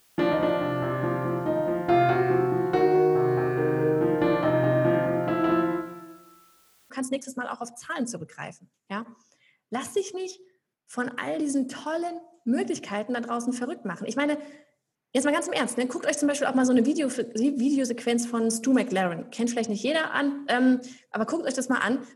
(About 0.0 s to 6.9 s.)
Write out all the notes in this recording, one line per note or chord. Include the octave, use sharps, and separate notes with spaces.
F3 D4
D#4
F3 D4
C3
C3
F3
F3
F3 D#4
F3
C3 F4
C3 F#4
F3
F3
D#3 F#4
D#3
C3
C3
D#3
D#3
F3
F3 D4
C3 D#4
C3 D#4
F3
F3
F3 E4
F3 E4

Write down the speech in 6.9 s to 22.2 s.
kannst nächstes Mal auch auf Zahlen zurückgreifen. Ja? Lass dich nicht von all diesen tollen Möglichkeiten da draußen verrückt machen. Ich meine, Jetzt mal ganz im Ernst, ne? guckt euch zum Beispiel auch mal so eine Video, Videosequenz von Stu McLaren. Kennt vielleicht nicht jeder an, ähm, aber guckt euch das mal an.